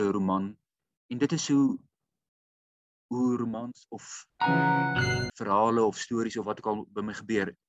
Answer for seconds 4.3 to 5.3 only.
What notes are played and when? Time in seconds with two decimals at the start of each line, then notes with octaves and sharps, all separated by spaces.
4.41 C#3 E3 F3 F#5 G#5 A#5
4.96 G1 B2 F#3 F#6 C7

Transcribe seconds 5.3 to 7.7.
verhale of stories of wat ook al by my gebeur.